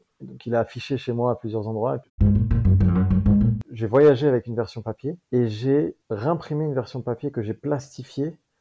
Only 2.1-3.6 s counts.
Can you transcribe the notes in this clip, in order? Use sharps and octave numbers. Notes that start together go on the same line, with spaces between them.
G#2
A#2
A#2
F#2
F#2
F2
F#2
F#2
G#2
A#2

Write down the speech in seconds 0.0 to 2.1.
donc il a affiché chez moi à plusieurs endroits.